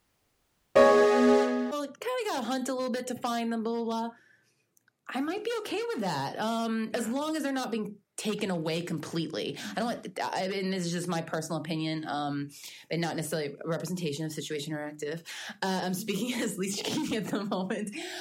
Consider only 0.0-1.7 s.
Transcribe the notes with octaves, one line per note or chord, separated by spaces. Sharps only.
B3 G#4 C#5 D#5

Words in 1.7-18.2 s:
Kind of got to hunt a little bit to find them. Blah blah. blah. I might be okay with that, um, as long as they're not being taken away completely. I don't want, I mean, this is just my personal opinion, um, and not necessarily a representation of Situation Interactive. Uh, I'm speaking as Lisa Cecchini at the moment.